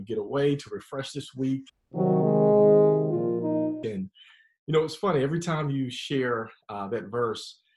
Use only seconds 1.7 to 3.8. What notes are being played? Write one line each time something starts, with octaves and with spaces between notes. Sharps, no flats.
C3 D#3 F#3
G#3
C3 D#3
A#2 F3 F4
D#4